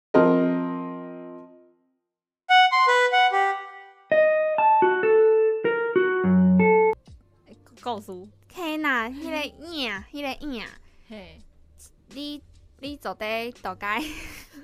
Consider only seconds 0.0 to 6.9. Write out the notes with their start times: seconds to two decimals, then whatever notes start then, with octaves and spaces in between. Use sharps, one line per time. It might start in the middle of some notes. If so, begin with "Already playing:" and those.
0.14 F3 C4 A#4 D#5
2.50 F#5
2.72 C6
2.88 B4
3.12 F#5
3.32 G4
4.12 D#5
4.58 A5
4.82 F#4
5.03 A4
5.65 A#4
5.96 F#4
6.24 F#2
6.60 A4